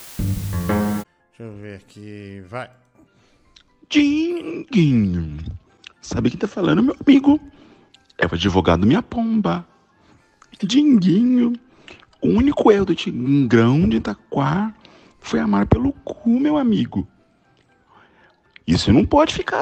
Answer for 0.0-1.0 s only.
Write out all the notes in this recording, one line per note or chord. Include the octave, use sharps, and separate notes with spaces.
G2
G2
F2
G#2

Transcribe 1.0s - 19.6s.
Deixa eu ver aqui, vai. Dinguinho. Sabe quem tá falando, meu amigo? É o advogado Minha Pomba. Dinguinho. O único erro do Tigrão de Itaquá foi amar pelo cu, meu amigo. Isso não pode ficar